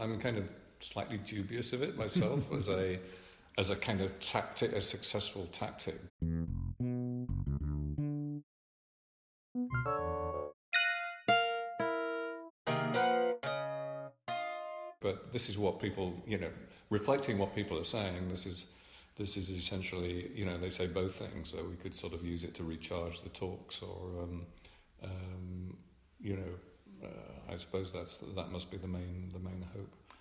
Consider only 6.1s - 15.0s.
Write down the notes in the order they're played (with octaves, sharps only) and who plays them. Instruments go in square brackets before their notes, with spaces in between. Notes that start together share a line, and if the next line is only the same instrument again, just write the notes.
[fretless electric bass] E2
F1
B2
F#1
C#2
D2
D3
[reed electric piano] B3
[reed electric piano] C#2 B2 F6 [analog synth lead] C6
[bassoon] D3 [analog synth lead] C#5 [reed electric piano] E6
[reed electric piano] E2
[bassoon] D2
[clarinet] F5 [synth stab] F#6 A#6 D#7
[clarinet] A#4 [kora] F5
[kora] E4 [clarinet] A#4
[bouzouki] C3 D#3 A#3 G#4
F3 A#3 B4 F#5
C#3 D#5
F4 D#5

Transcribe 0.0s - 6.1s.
I'm kind of slightly dubious of it myself as a as a kind of tactic, a successful tactic.